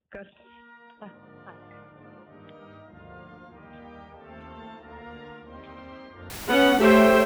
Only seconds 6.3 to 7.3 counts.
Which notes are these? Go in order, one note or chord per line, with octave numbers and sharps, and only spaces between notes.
B3 C#4 F#5
A3 G4 C5 C#5 E5 G5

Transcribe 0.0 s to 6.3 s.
Godt. Ja, tak.